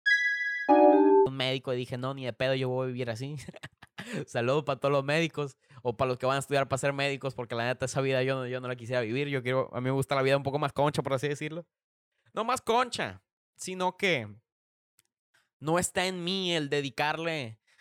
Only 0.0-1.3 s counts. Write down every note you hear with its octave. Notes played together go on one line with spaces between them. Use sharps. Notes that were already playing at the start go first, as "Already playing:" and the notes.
G#6 B6
D4 D#4 F#4 D5 F#5 G#5
G4 A5